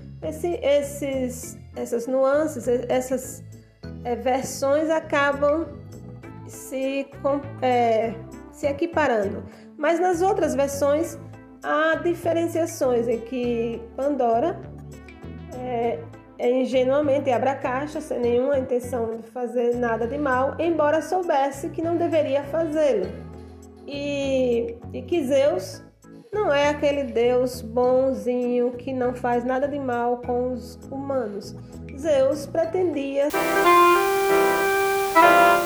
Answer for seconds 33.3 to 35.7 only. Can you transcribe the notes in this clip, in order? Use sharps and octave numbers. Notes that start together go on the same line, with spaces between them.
F2 E3 G3 G4
G4
F4
G4
F2 E3 G3
E4
F2 E3 G3 F4